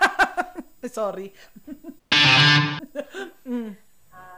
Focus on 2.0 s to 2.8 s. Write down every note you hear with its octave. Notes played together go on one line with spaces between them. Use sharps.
D3
C3
D3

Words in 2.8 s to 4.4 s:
mm.